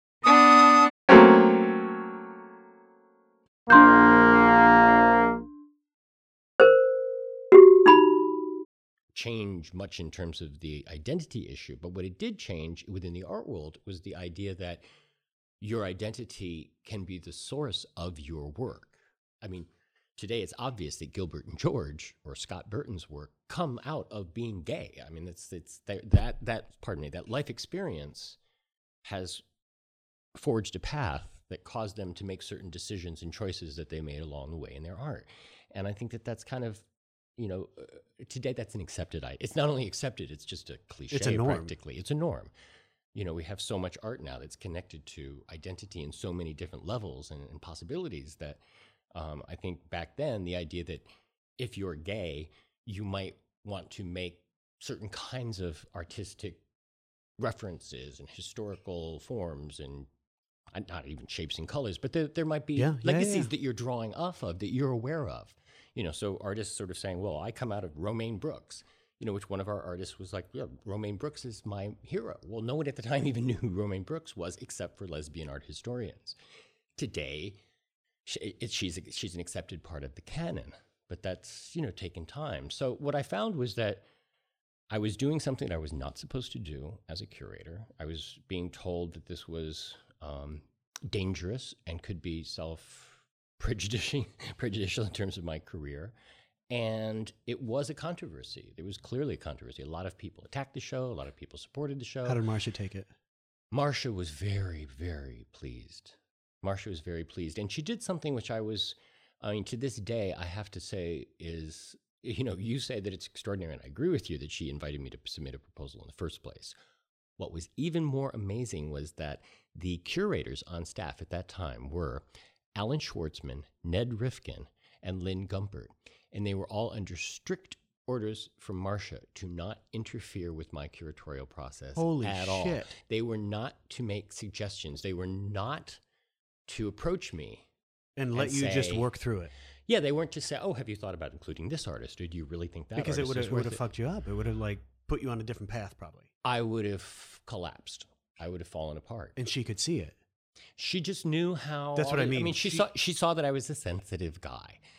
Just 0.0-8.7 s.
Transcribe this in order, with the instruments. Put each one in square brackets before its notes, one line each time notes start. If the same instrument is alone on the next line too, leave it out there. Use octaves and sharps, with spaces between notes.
[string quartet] B3 D4 F#5 [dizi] D#6
[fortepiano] F#3 A3 A#3 C4 C#4
[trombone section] A#1 A#3 [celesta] D4 C6 G6
[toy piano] A#4 C5
F#4 G4
D#4 F4 B5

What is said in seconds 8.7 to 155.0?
change much in terms of the identity issue, but what it did change within the art world was the idea that your identity can be the source of your work. I mean, today it's obvious that Gilbert and George or Scott Burton's work come out of being gay. I mean, it's it's that that, that pardon me, that life experience has forged a path that caused them to make certain decisions and choices that they made along the way in their art. And I think that that's kind of, you know, uh, today that's an accepted idea. It's not only accepted, it's just a cliche It's a norm. practically. It's a norm. You know, we have so much art now that's connected to identity in so many different levels and, and possibilities that um, I think back then the idea that if you're gay, you might want to make certain kinds of artistic references and historical forms and uh, not even shapes and colors, but there, there might be Yeah, yeah, legacies yeah. that you're drawing off of that you're aware of. You know, so artists sort of saying, well, I come out of Romaine Brooks, you know, which one of our artists was like, yeah, Romaine Brooks is my hero. Well, no one at the time even knew who Romaine Brooks was except for lesbian art historians. Today, she's, she's an accepted part of the canon, but that's, you know, taken time. So what I found was that I was doing something that I was not supposed to do as a curator. I was being told that this was um, dangerous and could be self prejudicial prejudicial in terms of my career. And it was a controversy. There was clearly a controversy. A lot of people attacked the show. A lot of people supported the show. How did Marcia take it? Marcia was very, very pleased. Marcia was very pleased. And she did something which I was, I mean, to this day, I have to say is, you know, you say that it's extraordinary, and I agree with you that she invited me to submit a proposal in the first place. What was even more amazing was that the curators on staff at that time were Allan Schwartzman, Ned Rifkin, and Lynn Gumpert. And they were all under strict orders from Marcia to not interfere with my curatorial process Holy at all. shit. They were not to make suggestions. They were not to approach me. And let And you just work through it Yeah, they weren't to say, "Oh, have you thought about including this artist? Or do you really think that?" because it would have would have it?" fucked you up. It would have like put you on a different path probably, I would have collapsed. I would have fallen apart. and she could see it. She just knew how. That's what I mean. I mean. she, She- saw she saw that I was a sensitive guy,